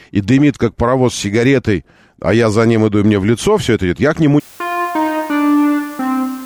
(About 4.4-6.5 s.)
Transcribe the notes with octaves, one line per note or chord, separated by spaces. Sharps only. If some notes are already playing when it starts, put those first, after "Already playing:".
F4
D#4
D4
C4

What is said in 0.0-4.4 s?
и дымит, как паровоз с сигаретой, а я за ним иду, и мне в лицо все это идет, я к нему